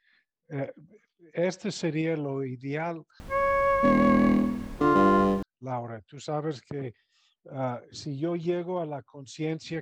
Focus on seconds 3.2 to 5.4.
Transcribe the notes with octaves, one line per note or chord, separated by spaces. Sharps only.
C#5
E1
D3 F4
G2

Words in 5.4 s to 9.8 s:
Laura. Tú sabes que ah, si yo llego a la conciencia